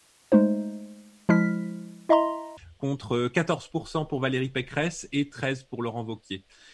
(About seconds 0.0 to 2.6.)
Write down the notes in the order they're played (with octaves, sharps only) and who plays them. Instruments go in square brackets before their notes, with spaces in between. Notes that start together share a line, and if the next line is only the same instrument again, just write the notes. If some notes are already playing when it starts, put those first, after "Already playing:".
[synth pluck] G#3 A3 D#4 C5
F3 G#3 E4 F6 B6
E4 D#5 E5 A#5 C6